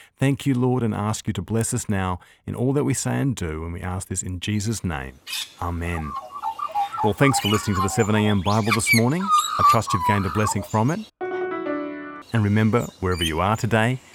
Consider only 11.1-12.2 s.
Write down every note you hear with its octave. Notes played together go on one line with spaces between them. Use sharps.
F#4
F#4
F#4
E4
D4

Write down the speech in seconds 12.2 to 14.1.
And remember, wherever you are today,